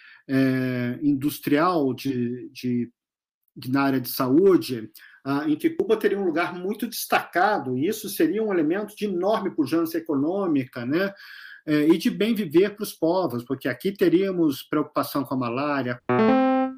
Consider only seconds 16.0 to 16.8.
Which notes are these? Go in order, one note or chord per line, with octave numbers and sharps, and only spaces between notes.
B2
A3
C4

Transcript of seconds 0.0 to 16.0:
é, industrial de, de, de, na área de saúde, uh, em que Cuba teria um lugar muito destacado, e isso seria um elemento de enorme pujança econômica, né? É, e de bem viver para os povos, porque aqui teríamos preocupação com a malária,